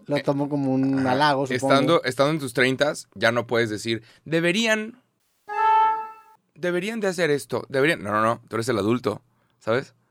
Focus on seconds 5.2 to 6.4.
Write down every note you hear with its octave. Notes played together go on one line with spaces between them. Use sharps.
G#4 A4 A5